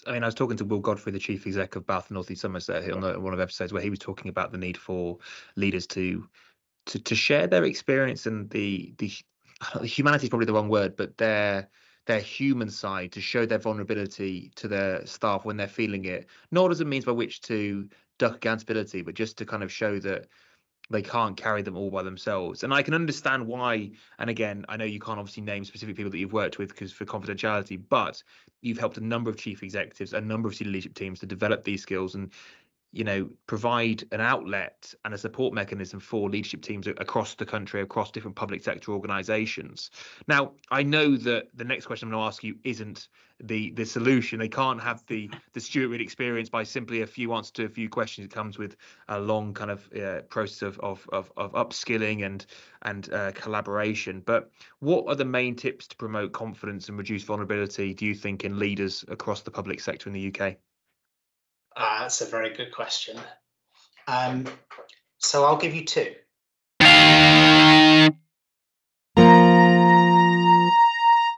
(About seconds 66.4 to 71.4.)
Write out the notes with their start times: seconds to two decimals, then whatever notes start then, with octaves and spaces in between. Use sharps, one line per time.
66.81 D#3 F5
69.17 F3 A#3 A#5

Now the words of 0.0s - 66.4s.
I mean, I was talking to Will Godfrey, the chief exec of Bath and North East Somerset, on one of the episodes where he was talking about the need for leaders to to to share their experience and the, the humanity is probably the wrong word, but their their human side to show their vulnerability to their staff when they're feeling it, not as a means by which to duck accountability, but just to kind of show that they can't carry them all by themselves. And I can understand why. And again, I know you can't obviously name specific people that you've worked with because for confidentiality, but you've helped a number of chief executives, a number of senior leadership teams to develop these skills. And you know provide an outlet and a support mechanism for leadership teams across the country across different public sector organizations. Now i know that the next question i'm going to ask you isn't the the solution. They can't have the the Stuart Reid experience by simply a few answers to a few questions. It comes with a long kind of uh, process of, of of of upskilling and and uh, collaboration. But what are the main tips to promote confidence and reduce vulnerability do you think in leaders across the public sector in the uk uh, that's a very good question. Um, so I'll give you two.